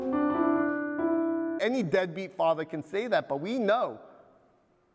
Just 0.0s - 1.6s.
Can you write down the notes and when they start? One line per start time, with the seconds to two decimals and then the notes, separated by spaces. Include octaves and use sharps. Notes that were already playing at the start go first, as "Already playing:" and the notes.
Already playing: C4 F#4
0.13 D4
0.30 D4
0.34 E4
0.56 D4
0.99 E4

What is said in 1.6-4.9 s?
Any deadbeat father can say that, but we know